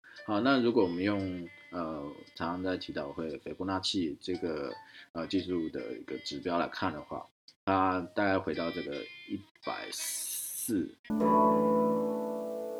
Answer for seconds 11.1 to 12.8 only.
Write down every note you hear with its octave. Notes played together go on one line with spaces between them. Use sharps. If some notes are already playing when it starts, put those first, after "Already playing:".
Already playing: A2 D4
F#2 E3 A3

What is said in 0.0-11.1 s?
好，那如果我们用呃常常在提到会斐波那契这个呃技术的一个指标来看的话，它大概回到这个一百四